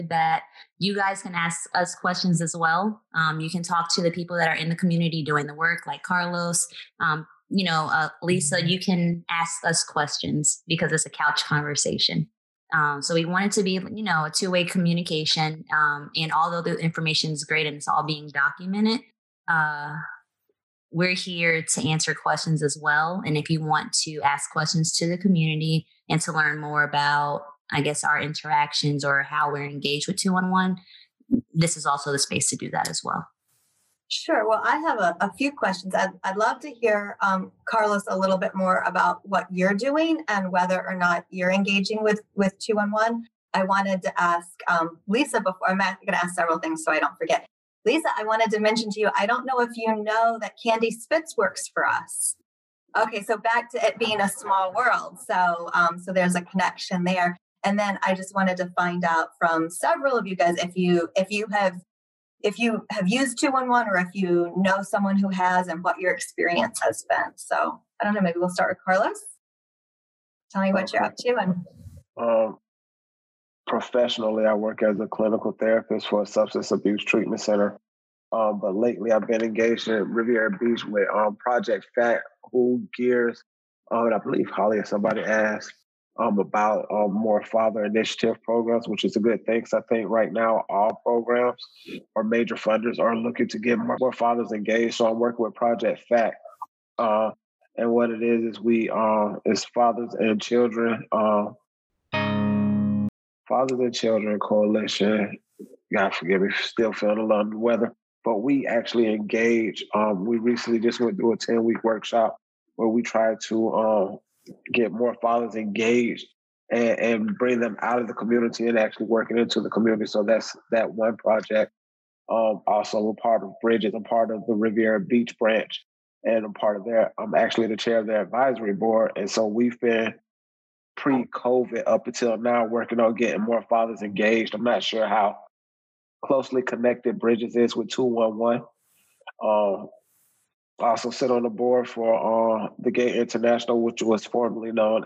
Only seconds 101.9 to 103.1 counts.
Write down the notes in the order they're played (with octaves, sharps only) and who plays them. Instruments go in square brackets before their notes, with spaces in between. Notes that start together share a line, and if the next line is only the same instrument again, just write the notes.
[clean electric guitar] G#2 C#3 G#3 D#5 A#5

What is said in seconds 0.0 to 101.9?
that you guys can ask us questions as well. Um, you can talk to the people that are in the community doing the work, like Carlos. Um, you know, uh, Lisa, you can ask us questions because it's a couch conversation. Um, so we want it to be, you know, a two way communication. Um, and although the information is great and it's all being documented, uh, we're here to answer questions as well. And if you want to ask questions to the community and to learn more about, I guess, our interactions or how we're engaged with 211, this is also the space to do that as well. Sure. Well, I have a, a few questions. I'd, I'd love to hear, um, Carlos, a little bit more about what you're doing and whether or not you're engaging with, with 211. I wanted to ask um, Lisa before, I'm going to ask several things so I don't forget. Lisa, I wanted to mention to you, I don't know if you know that Candy Spitz works for us. Okay, so back to it being a small world. So, um, so there's a connection there. And then I just wanted to find out from several of you guys if you if you have if you have used 211 or if you know someone who has and what your experience has been. So I don't know, maybe we'll start with Carlos. Tell me what you're up to and um, professionally I work as a clinical therapist for a substance abuse treatment center. Um, but lately I've been engaged in Riviera Beach with um, Project Fact, who gears, uh, I believe Holly or somebody asked um, about um, more father initiative programs, which is a good thing. Because I think right now all programs or major funders are looking to get more, more fathers engaged. So I'm working with Project Fact. Uh, and what it is is we um, is fathers and children, uh,